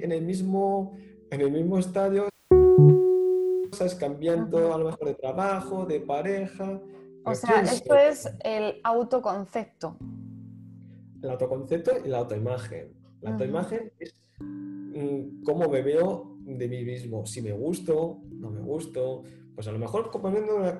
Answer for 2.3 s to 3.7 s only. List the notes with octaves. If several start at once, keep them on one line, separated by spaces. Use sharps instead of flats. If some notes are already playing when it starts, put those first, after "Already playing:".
D2 F#4
D3